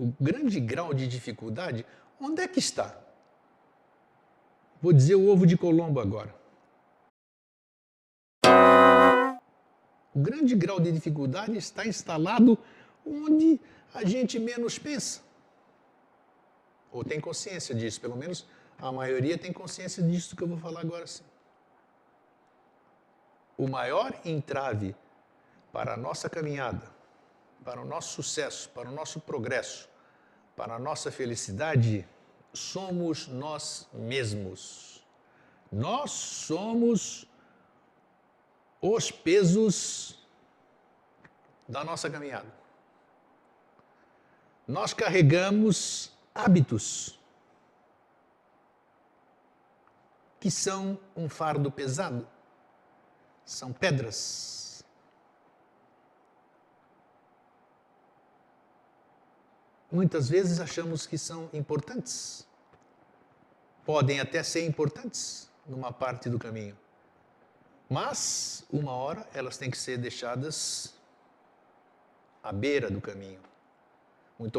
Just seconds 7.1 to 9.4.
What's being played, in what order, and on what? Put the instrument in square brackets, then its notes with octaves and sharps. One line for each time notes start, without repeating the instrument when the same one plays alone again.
[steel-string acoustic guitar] F#2 [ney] C4 [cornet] B4 [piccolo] D#6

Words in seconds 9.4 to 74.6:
O grande grau de dificuldade está instalado onde a gente menos pensa. Ou tem consciência disso, pelo menos a maioria tem consciência disso que eu vou falar agora sim. O maior entrave para a nossa caminhada, para o nosso sucesso, para o nosso progresso, para a nossa felicidade, somos nós mesmos. Nós somos os pesos da nossa caminhada. Nós carregamos hábitos que são um fardo pesado, são pedras. Muitas vezes achamos que são importantes, podem até ser importantes numa parte do caminho, mas uma hora elas têm que ser deixadas à beira do caminho. Muito